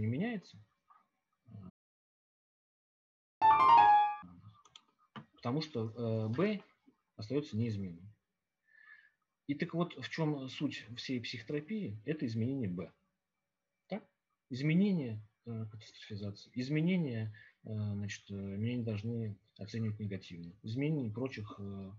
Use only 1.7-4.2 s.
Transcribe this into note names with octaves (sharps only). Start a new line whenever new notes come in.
A5
D6
C6
A#5
G#5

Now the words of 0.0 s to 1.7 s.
не меняется,